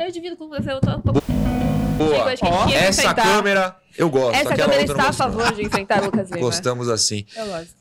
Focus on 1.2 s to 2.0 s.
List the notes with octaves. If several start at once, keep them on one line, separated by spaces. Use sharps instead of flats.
G#1 B3
G#1 B3
G#1